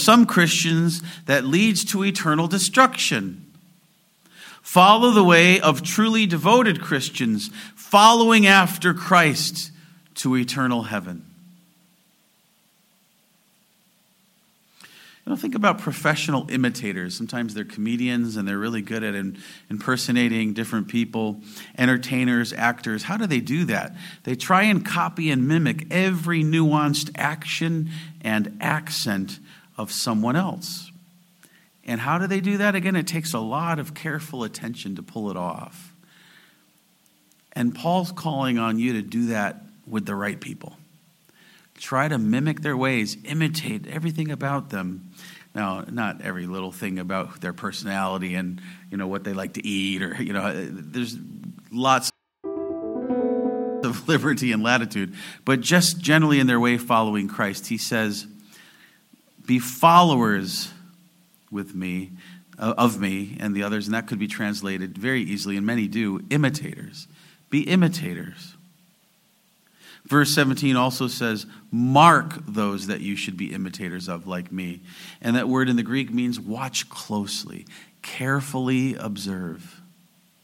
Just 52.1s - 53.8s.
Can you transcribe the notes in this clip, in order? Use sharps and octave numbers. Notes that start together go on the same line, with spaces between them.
E4 G4
E4 G4
E4 G4
A3
B3
C4
B3
A3
B3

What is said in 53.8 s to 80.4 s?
of liberty and latitude, but just generally in their way following Christ, he says, "Be followers with me, uh, of me and the others," and that could be translated very easily, and many do, imitators. Be imitators. Verse 17 also says, Mark those that you should be imitators of, like me. And that word in the Greek means watch closely, carefully observe.